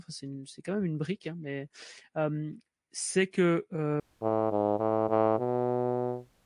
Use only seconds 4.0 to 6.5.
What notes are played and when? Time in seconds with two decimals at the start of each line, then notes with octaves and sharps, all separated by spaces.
4.22 A2
4.51 G#2
4.80 A2
5.09 A2
5.38 B2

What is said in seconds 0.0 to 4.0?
Enfin, c'est quand même une brique, hein, mais c'est que